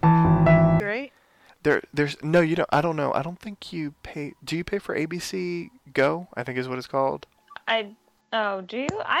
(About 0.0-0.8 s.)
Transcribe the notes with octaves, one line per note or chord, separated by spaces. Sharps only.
E3 A5
G#1
E3 E5